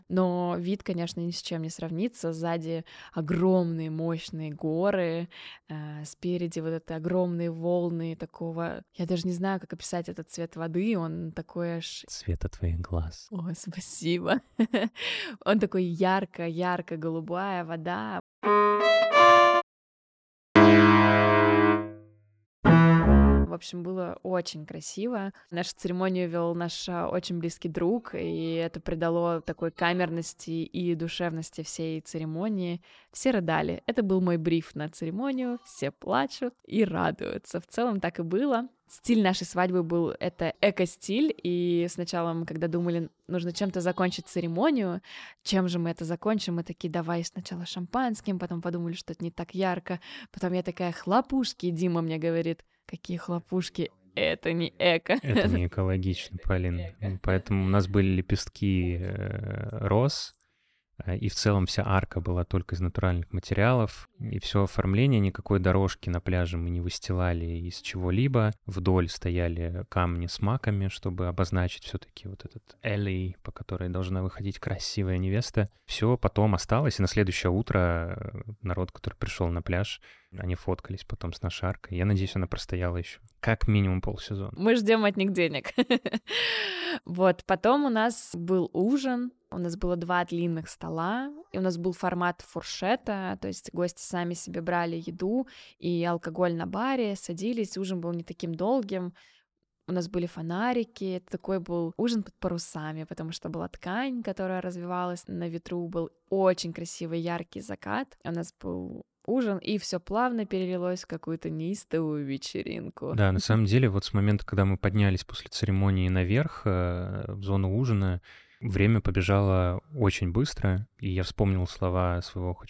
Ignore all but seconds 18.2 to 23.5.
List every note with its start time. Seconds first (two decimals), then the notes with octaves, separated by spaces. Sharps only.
18.43 G#3
18.82 E5
19.12 F4 D5
20.55 G#2 E4
22.65 E3
23.04 C#2